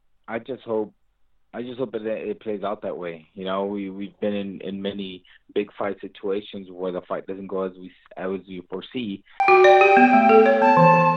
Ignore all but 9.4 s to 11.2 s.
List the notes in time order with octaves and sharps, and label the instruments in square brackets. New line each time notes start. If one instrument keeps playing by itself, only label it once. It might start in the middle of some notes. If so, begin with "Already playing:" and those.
Already playing: [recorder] G5
[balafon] F#4
D5
G4
B3
A3
A4
C#5
[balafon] B3 [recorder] A5
[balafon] E3
E3